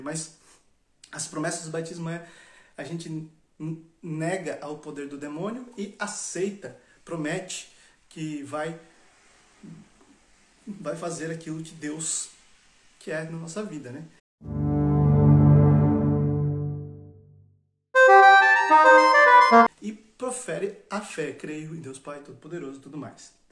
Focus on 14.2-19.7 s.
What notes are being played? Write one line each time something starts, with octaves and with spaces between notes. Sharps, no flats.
G1 D2 D3
C5
G4
G5
A5
A#5
D#4
C5
C6
D5
B4
C6
A#3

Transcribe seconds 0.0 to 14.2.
Mas as promessas do batismo é a gente nega ao poder do demônio e aceita, promete que vai vai fazer aquilo que Deus quer na nossa vida, né?